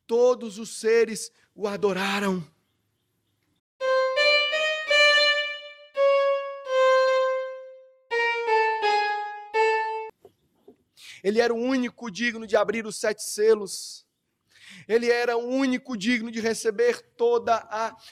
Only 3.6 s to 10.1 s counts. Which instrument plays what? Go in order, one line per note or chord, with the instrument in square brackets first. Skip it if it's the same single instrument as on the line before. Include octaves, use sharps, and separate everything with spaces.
[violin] C5
D5
D#5
D5
C#5
C5
A#4
A4
G#4
A4